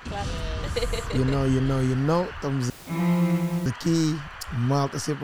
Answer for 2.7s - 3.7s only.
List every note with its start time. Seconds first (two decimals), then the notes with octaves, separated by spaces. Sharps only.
2.90 E3 F3